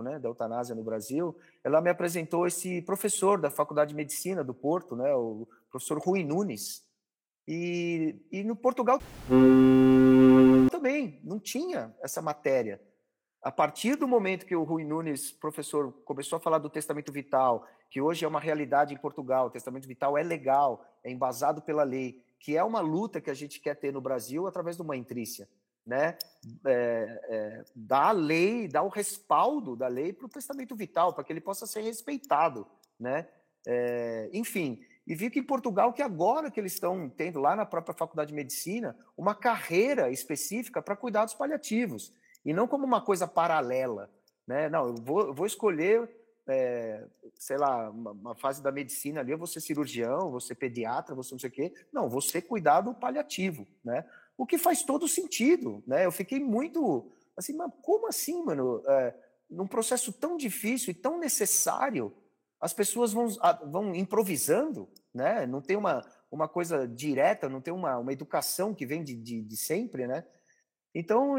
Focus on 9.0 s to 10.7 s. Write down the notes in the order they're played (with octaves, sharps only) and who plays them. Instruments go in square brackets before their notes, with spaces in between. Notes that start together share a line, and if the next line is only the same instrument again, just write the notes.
[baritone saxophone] C3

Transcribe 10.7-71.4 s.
também não tinha essa matéria. A partir do momento que o Rui Nunes, professor, começou a falar do testamento vital, que hoje é uma realidade em Portugal, o testamento vital é legal, é embasado pela lei, que é uma luta que a gente quer ter no Brasil através de uma intrícia, né? É, é, dar a lei, dar o respaldo da lei para o testamento vital, para que ele possa ser respeitado, né? É, enfim, e vi que em Portugal, que agora que eles estão tendo lá na própria Faculdade de Medicina, uma carreira específica para cuidados paliativos, e não como uma coisa paralela, né? Não, eu vou, eu vou escolher é, sei lá, uma, uma, fase da medicina ali, eu vou ser cirurgião, vou ser pediatra, ser não sei o quê. Não, ser cuidado paliativo, né? O que faz todo sentido, né? Eu fiquei muito assim, mas como assim, mano? É, num processo tão difícil e tão necessário, as pessoas vão, vão improvisando, né? Não tem uma, uma coisa direta, não tem uma, uma educação que vem de, de, de sempre, né? Então,